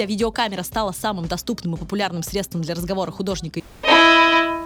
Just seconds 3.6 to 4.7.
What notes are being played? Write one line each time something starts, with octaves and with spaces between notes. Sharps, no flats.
E4 D#5